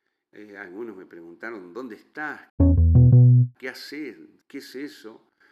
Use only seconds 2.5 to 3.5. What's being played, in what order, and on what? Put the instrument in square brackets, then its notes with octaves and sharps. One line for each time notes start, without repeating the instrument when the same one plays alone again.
[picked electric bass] E2 C#4
E2
B2
B2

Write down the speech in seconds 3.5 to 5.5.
¿Qué haces? ¿Qué es eso?